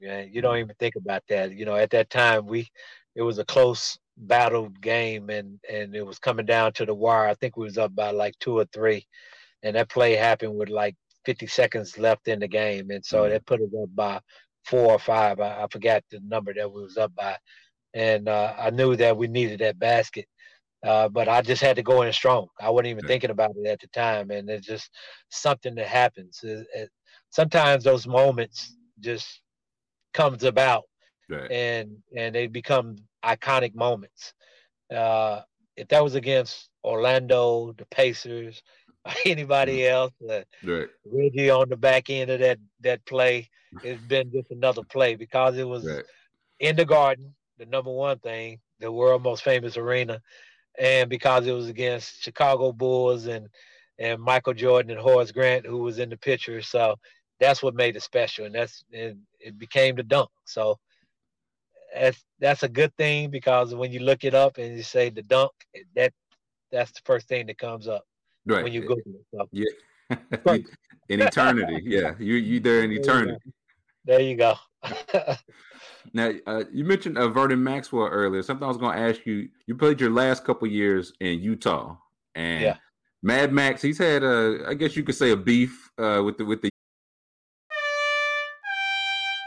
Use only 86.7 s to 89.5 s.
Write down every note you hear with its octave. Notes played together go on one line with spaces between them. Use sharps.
D5
G5